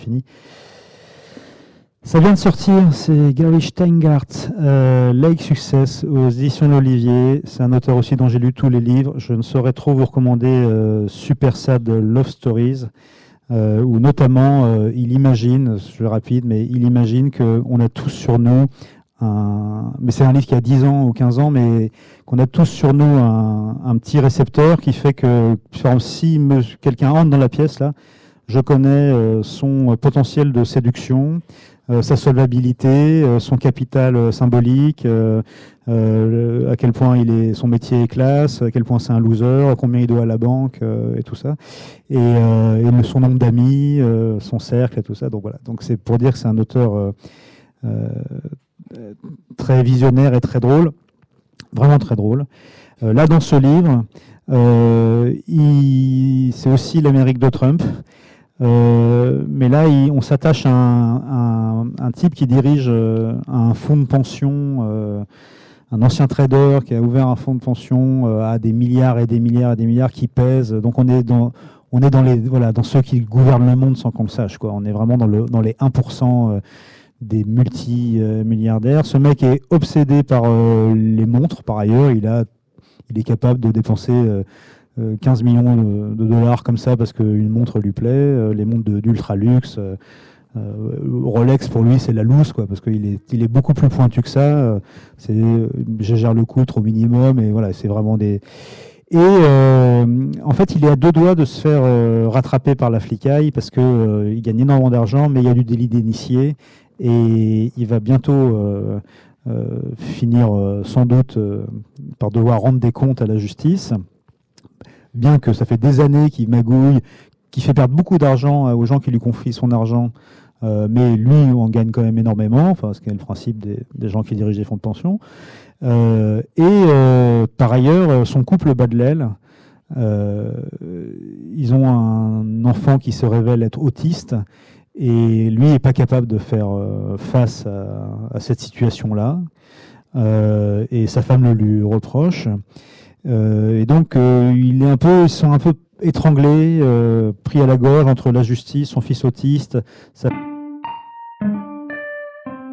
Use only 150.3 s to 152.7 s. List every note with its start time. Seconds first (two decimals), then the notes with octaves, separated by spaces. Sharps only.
150.31 D4
150.84 A#5
151.41 G#3
151.54 D4
151.90 D5
152.46 C4